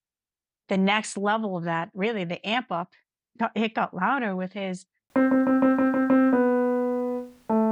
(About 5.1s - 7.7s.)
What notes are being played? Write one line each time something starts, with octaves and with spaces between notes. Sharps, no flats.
C4
C4
C4
C4
C4
C4
C4
B3
A3